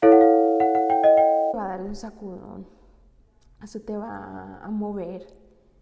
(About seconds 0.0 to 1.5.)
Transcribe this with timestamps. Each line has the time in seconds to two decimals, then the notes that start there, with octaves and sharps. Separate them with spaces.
0.02 E4 A4 C#5 F5
0.12 F#5
0.21 F5
0.60 F#5
0.75 F#5
0.90 G5
1.04 D#5
1.17 G5